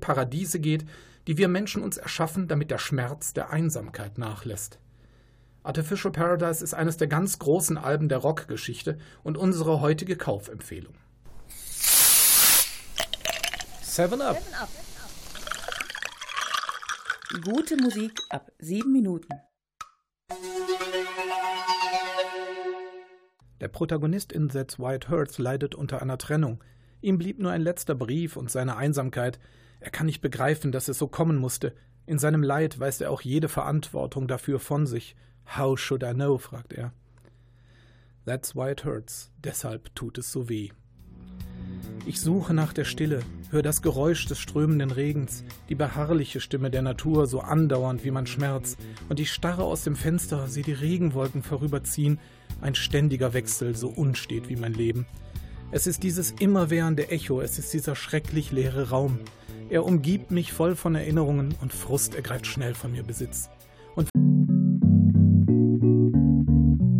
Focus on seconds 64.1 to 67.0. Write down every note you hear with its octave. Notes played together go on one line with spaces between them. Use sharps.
D3 F#3 B3
D3 F#3 B3
G2 E3 G3 A#3
G2 E3 G3 A#3
A#2 A#3 D4 F#4
A#2 A#3 D4 F#4
D2 D3 A#3 C#4
D2 D3 A#3 C#4
B2 F#3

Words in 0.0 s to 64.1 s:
Paradiese geht, die wir Menschen uns erschaffen, damit der Schmerz der Einsamkeit nachlässt. Artificial Paradise ist eines der ganz großen Alben der Rockgeschichte und unsere heutige Kaufempfehlung. Seven Up. Gute Musik ab sieben Minuten. Der Protagonist in That's Why It Hurts leidet unter einer Trennung. Ihm blieb nur ein letzter Brief und seine Einsamkeit. Er kann nicht begreifen, dass es so kommen musste. In seinem Leid weist er auch jede Verantwortung dafür von sich. How should I know? fragt er. That's why it hurts. Deshalb tut es so weh. Ich suche nach der Stille, höre das Geräusch des strömenden Regens, die beharrliche Stimme der Natur, so andauernd wie mein Schmerz, und ich starre aus dem Fenster, sehe die Regenwolken vorüberziehen, ein ständiger Wechsel, so unstet wie mein Leben. Es ist dieses immerwährende Echo, es ist dieser schrecklich leere Raum. Er umgibt mich voll von Erinnerungen und Frust ergreift schnell von mir Besitz. Und